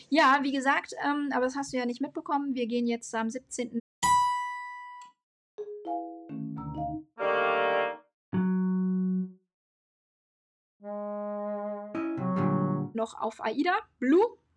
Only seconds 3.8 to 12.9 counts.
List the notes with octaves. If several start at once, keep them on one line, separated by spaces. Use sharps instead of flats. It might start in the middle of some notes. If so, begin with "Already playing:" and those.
B5
G#4
E4 B4 F5 G#5
D3 D#3 A3 C#4
D2 B2 D3 A#5 E6
D#4 D#5 F5
D3 D#3 G3 A3 A#3
F#3
G#3
C#4 E4 D#5
C3 F#3
A#2 D3 G3